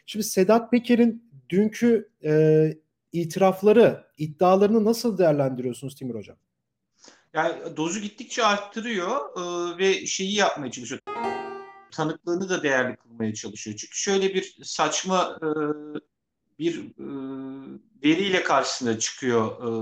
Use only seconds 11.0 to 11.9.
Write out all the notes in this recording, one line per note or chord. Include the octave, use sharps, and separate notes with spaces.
G#4
A#3
G4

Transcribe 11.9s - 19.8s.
Tanıklığını da değerli kılmaya çalışıyor. Çünkü şöyle bir saçma e, bir e, veriyle karşısına çıkıyor